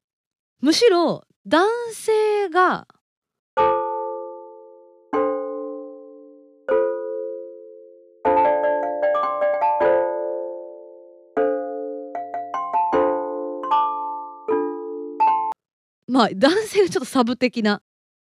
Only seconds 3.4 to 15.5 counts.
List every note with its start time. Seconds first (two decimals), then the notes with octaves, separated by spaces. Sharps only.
3.57 F4 A4 C5 A5 D6
5.13 D4 A4 C5 G5 C6
6.69 F4 A4 C5
8.25 D4 F4 A4 C5 F5 A5
8.36 A5
8.45 D5 G5
8.64 D5
8.83 F5
9.03 D5 G5
9.15 D6
9.23 G5 C6
9.41 D5 G5
9.54 G5
9.61 F5 A5
9.80 F4 A4 C5 D5 G5
11.37 D4 A4 C5 F5
12.15 F5
12.34 F5
12.54 G5 C6
12.73 F5 A5
12.93 D4 F4 A4 C5 G5 C6
13.63 C6
13.71 A5 D6
14.48 D4 F4 A4
15.20 A5
15.27 G5 C6